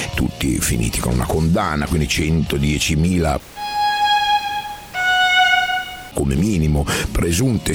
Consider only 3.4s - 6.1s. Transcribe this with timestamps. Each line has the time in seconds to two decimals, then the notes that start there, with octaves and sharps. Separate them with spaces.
3.59 G#5
4.95 F#5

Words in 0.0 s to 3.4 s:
tutti finiti con una condanna, quindi 110.000